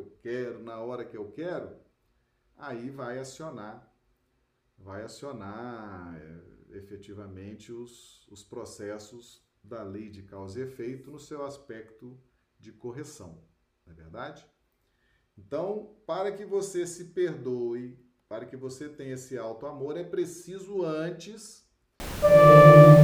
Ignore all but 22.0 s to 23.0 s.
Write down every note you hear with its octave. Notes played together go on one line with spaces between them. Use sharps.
D3 D#3 F3 D5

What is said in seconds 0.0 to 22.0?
eu quero, na hora que eu quero. Aí vai acionar, vai acionar é, efetivamente os, os processos da lei de causa e efeito no seu aspecto de correção, não é verdade? Então, para que você se perdoe para que você tenha esse alto amor, é preciso antes